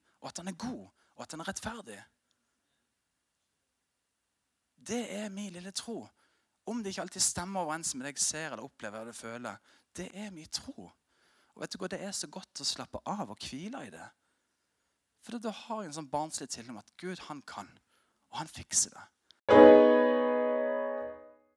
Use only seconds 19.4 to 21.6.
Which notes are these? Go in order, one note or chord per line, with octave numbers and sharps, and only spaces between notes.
B3 D#4 G#4 B4 C#5